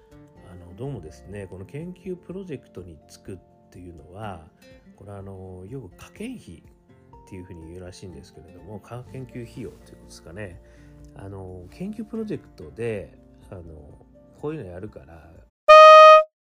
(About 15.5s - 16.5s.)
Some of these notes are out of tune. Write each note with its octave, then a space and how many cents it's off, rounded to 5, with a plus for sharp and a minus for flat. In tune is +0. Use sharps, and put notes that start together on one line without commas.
D#5 +5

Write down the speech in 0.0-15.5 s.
あのどうもですねこの研究プロジェクトにつくっていうのはこれはあのよく科研費っていうふうに言うらしいんですけれども科学研究費用っていうことですかねあの研究プロジェクトであのこういうのやるから